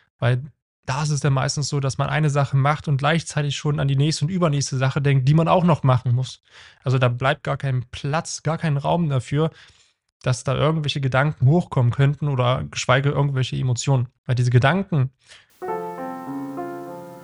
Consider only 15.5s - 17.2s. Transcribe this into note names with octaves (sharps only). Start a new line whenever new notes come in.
F#4
F3 A4
C4
C#3
F4
F3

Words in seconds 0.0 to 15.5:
Weil da ist es dann meistens so, dass man eine Sache macht und gleichzeitig schon an die nächste und übernächste Sache denkt, die man auch noch machen muss. Also da bleibt gar kein Platz, gar kein Raum dafür, dass da irgendwelche Gedanken hochkommen könnten oder geschweige irgendwelche Emotionen. Weil diese Gedanken,